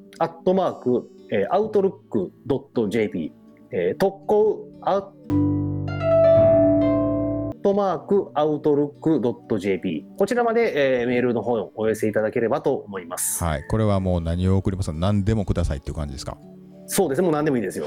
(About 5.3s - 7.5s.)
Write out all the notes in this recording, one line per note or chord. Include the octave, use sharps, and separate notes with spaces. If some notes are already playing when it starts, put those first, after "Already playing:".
Already playing: G1 G2 D3 D4 B4
F5
E5
E5
D5
A1 A2 G3 B3 D4
C5